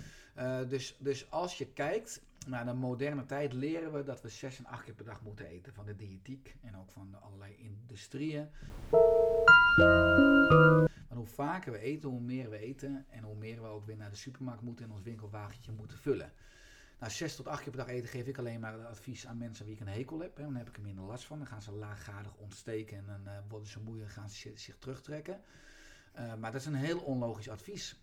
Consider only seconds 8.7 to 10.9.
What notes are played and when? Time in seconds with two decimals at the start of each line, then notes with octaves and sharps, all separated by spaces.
8.93 A4 A#4 E5
9.48 B5 F6
9.78 F2 E4 C5 D#5
10.18 C#4
10.50 D#3 B4 D6 D#6